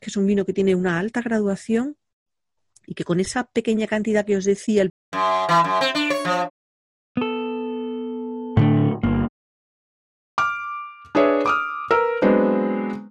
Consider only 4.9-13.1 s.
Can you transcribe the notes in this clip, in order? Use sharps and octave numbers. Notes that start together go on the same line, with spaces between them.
F#2
E3
F#2
C4
D4
C#5
F3
B3 A4
A2 D3 A3 D4
G1 A#3
D6 F6 D7
D4 G#4 B4 C#5 E5
D6 D#6 F6
A#4 B4 E6
F#3 G#3 B3 C4 D4